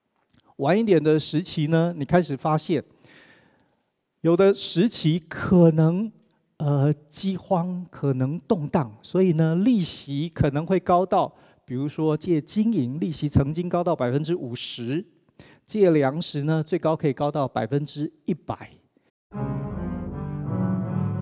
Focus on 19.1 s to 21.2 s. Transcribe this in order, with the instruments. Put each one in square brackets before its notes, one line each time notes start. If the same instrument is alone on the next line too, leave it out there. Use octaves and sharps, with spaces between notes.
[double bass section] B1 C#3 G3 G#3
G1 E2 F3
D3 G3
G2 A#2 C#3 E3 F#3
G#2 D3 F#3